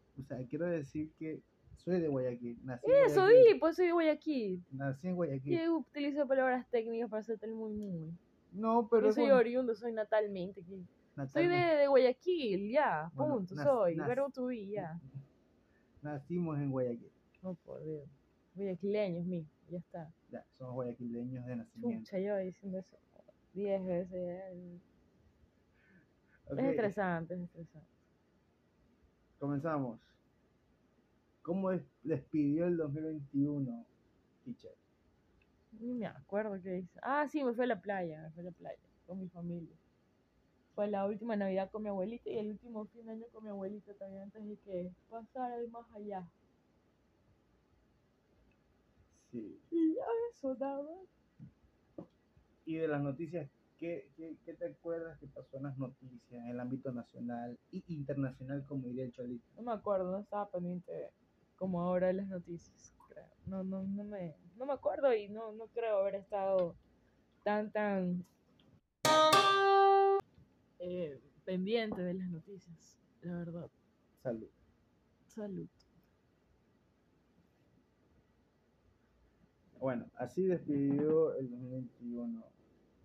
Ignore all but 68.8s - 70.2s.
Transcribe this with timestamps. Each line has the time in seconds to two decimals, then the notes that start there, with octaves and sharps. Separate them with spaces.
69.05 D#4
69.33 G4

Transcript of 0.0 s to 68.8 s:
o sea, quiero decir que soy de Guayaquil. Nací en Eso, Guayaquil. di, pues soy de Guayaquil. Nací en Guayaquil. Y utilizo palabras técnicas para hacerte el muy muy. No, pero Yo soy bueno. oriundo, soy natalmente. aquí. Soy de, de Guayaquil, ya, Bueno, punto, soy. Verbo to be, ya. Nacimos en Guayaquil. No, por Dios. Guayaquileños, mijo, ya está. Ya, somos guayaquileños de nacimiento. Chucha, yo diciendo eso 10 veces. Es estresante, es estresante. comenzamos. ¿Cómo es- despidió el 2021, teacher? Ni me acuerdo qué hice. Ah, sí, me fui a la playa, me fui a la playa con mi familia. Fue la última Navidad con mi abuelita y el último fin de año con mi abuelita también antes de que pasara el más allá. Sí. Y ya eso nada más. Y de las noticias, ¿qué, qué, qué te acuerdas que pasó en las noticias en el ámbito nacional y internacional, como diría el Cholito? No me acuerdo, no estaba pendiente como ahora de las noticias, creo. No, no, no me, no me acuerdo y no, no creo haber estado tan, tan